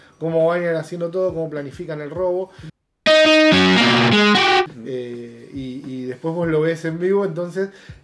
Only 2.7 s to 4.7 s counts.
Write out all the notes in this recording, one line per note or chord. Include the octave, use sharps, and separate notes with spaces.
D#4
D#4
F#3 C#4
B2 A#3
G#3
F#4 G4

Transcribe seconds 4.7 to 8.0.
eh, y, y después vos lo ves en vivo, entonces,